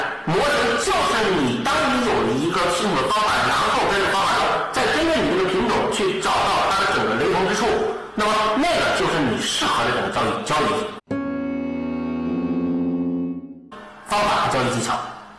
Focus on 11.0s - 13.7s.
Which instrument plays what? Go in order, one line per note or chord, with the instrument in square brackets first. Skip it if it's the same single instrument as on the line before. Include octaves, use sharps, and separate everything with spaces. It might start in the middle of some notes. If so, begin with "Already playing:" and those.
[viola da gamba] E2 F#4 [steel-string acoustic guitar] C#4
[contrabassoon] F2